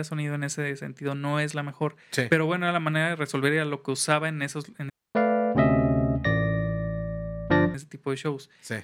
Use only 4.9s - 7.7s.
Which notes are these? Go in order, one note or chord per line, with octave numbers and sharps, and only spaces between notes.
A3 B4 D5 F5
D2 C3 C#4 D#5 E5
A1 D5 A#6
G1 F3 D4 D5 A#6